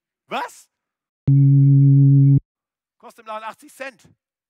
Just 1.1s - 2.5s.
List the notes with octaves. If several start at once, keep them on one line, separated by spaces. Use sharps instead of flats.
C#3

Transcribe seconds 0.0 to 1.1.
Was?